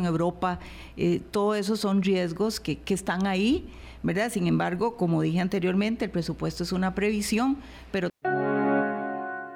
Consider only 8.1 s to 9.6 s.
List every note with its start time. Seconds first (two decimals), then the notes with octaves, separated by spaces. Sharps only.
8.24 C#3 G#3 C#4 F#4
8.63 F4